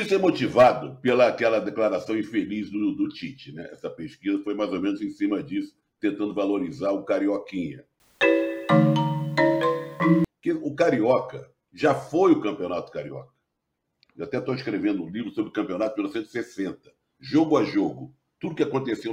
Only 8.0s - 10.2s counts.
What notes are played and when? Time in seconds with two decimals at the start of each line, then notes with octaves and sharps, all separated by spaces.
8.21 E4 G4 B4 C#5
8.69 D3 E3 A3 D#4 C#5 D6
8.96 A#5
9.37 D4 E4 C#5 D#5
9.61 B4 C6
10.00 E3 F3 D#4 E4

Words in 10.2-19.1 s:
Que o Carioca já foi o Campeonato Carioca. Eu até estou escrevendo um livro sobre o Campeonato 1960, jogo a jogo, tudo que aconteceu